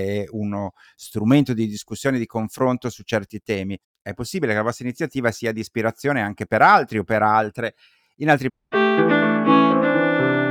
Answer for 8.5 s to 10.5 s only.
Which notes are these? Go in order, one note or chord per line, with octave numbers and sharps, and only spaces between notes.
A3 G4
E3
D4
A3
E3 C#4
C4
D4
E3
C3